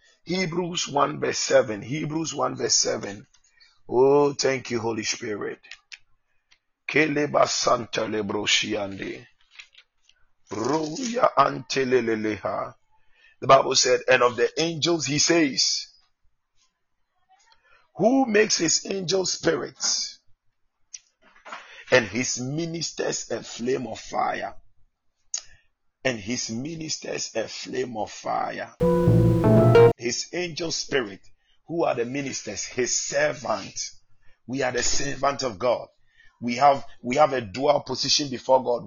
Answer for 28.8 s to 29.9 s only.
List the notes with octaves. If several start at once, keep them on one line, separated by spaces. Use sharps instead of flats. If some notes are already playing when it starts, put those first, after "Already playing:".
F3 B4
A#1 E3
A#2 A3 D4 G#4
B2 F4 E5
A#4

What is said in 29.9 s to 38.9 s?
His angel spirit, who are the ministers? His servant. We are the servant of God. We have, we have a dual position before God.